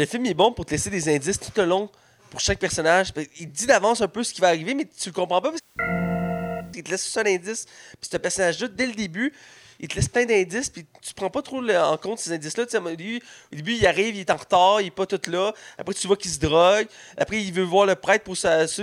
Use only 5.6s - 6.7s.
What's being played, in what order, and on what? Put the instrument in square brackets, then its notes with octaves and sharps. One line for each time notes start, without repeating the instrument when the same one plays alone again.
[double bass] F#1 F3 [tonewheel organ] A#4 E5 F5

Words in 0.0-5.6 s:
Le film est bon pour te laisser des indices tout le long pour chaque personnage. Il dit d'avance un peu ce qui va arriver, mais tu le comprends pas parce